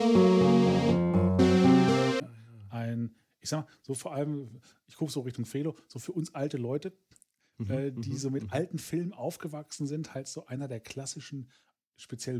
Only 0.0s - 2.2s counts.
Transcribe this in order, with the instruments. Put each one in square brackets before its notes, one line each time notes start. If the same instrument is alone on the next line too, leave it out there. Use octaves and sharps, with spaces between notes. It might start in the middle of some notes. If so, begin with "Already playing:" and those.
Already playing: [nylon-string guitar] A3 [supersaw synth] A#3
[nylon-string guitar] F#3
C#3
F2
F3
F#2
[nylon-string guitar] F#3 [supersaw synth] C4
[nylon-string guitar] C3
[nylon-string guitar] A#3 [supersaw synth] C4